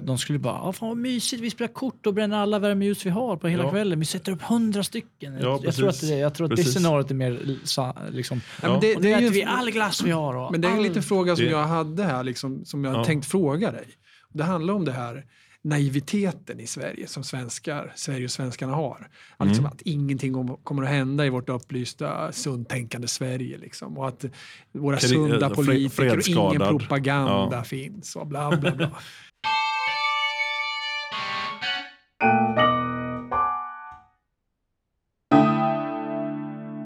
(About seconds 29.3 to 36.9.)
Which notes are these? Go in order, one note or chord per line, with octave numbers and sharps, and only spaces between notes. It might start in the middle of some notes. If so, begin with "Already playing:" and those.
C5 A5 D6 C#7 E7
D5
G3 G#3 C#6
C#4 F#5 G6 A6
A#2 A3 G5 F#6 D7 D#7
E1 D#5 D6 A#6 C#7 F#7
F#5 G#5 A5 C6 D6
D3 A3 E4 G5 D#6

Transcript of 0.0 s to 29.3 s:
De skulle bara, ah, fan vad mysigt, vi spelar kort och bränner alla värmeljus vi har på hela Ja. kvällen. Vi sätter upp hundra stycken. Ja, jag, tror att det, jag tror att det Precis. scenariot är mer sa- liksom, Ja, det, det är ju vi en- all glass vi har. Och Men det är en all... liten fråga som Det- jag hade här, liksom, som jag Ja. tänkt fråga dig. Det handlar om det här naiviteten i Sverige som svenskar, Sverige och svenskarna har. Att, liksom, Mm. att ingenting om, kommer att hända i vårt upplysta, sunt tänkande Sverige. Liksom. Och att våra sunda politiker och ingen propaganda Ja. finns och bla bla bla.